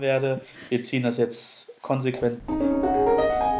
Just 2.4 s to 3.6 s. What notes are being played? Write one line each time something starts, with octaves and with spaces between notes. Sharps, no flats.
D#4
C#4
D#4
F#4
G#4
A#4
D#5
F#5
G#5